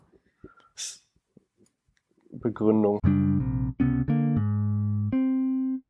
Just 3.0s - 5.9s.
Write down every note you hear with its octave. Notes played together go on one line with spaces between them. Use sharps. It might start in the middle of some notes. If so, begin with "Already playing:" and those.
F#2 C#3 G3 D4
A#1 C3
C#2 C3 B3 C#4
D3 A#3
G#2
C4